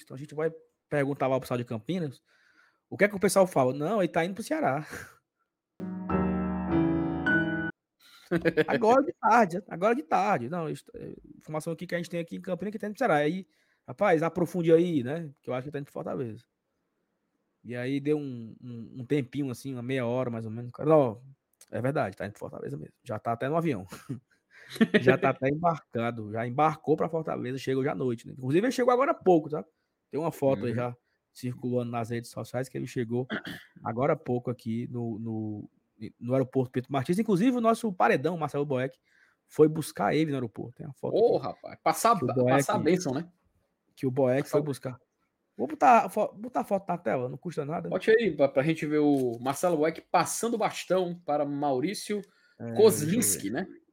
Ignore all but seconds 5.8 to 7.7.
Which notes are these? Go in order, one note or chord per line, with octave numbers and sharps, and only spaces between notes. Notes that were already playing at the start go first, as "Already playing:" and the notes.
Already playing: G#2 F#3
D#2 D#3 F#3 E6
E2 C#3 E3
G#2 E3 F#6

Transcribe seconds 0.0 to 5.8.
Então a gente vai perguntar lá pro pessoal de Campinas o que é que o pessoal fala. Não, ele tá indo pro Ceará.